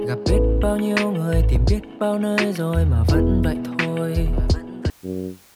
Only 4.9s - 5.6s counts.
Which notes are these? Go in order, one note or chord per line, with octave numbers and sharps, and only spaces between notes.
F#2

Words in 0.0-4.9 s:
Gặp biết bao nhiêu người tìm biết bao nơi rồi mà vẫn vậy thôi.